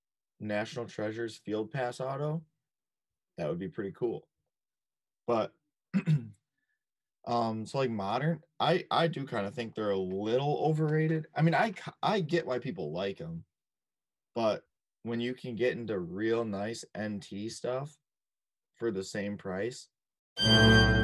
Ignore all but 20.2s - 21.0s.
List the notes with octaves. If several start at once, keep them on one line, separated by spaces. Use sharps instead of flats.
B1 A2 G6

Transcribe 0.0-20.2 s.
National Treasures Field Pass auto, that would be pretty cool. But um so like modern, I I do kind of think they're a little overrated. I mean, I I get why people like them. But when you can get into real nice NT stuff, for the same price.